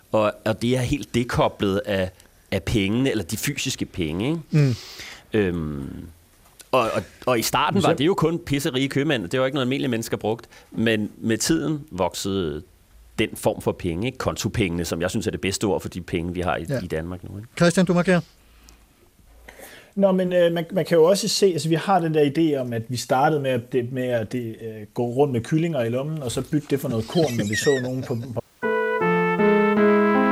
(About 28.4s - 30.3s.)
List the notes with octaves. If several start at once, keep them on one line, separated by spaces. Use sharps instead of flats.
A3 B4
F3 A4
G#3 A4
G#3 E4
C4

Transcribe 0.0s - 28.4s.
og, og det er helt dekoblet af, af pengene, eller de fysiske penge. Ikke? Mm. Øhm, og, og, og i starten var det jo kun pisserige købmænd. Det var ikke noget, almindelige mennesker brugt. Men med tiden voksede den form for penge, ikke? kontopengene, som jeg synes er det bedste ord for de penge, vi har i, Ja. ja. i Danmark nu. Ikke? Christian, du markerer. Nå, men øh, man, man kan jo også se, altså vi har den der idé om, at vi startede med at, det, med at det, øh, gå rundt med kyllinger i lommen, og så bytte det for noget korn, når vi så nogen på, på